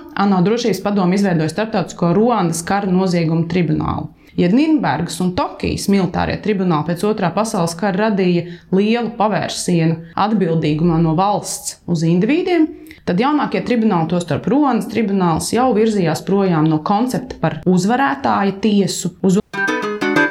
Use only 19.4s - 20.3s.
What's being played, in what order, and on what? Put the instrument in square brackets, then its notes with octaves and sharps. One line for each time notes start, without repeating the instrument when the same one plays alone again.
[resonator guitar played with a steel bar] G3 G4
B3 D#4 A4 B4
G#3 G#4
G#3 D4 F#4 D5
D4 E4 F#4 G#4 C5 D5